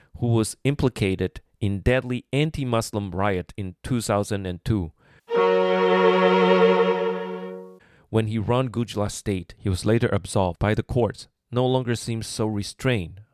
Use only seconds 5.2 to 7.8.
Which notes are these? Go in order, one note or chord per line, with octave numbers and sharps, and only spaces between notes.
F#3 A#4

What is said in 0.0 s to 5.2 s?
who was implicated in deadly anti-Muslim riot in 2002,